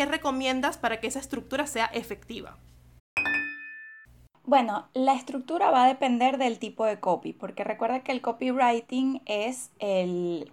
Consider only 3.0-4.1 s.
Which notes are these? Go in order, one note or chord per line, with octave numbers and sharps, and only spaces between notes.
D#7
A6
D#7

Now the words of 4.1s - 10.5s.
Bueno, la estructura va a depender del tipo de copy, porque recuerda que el copywriting es el,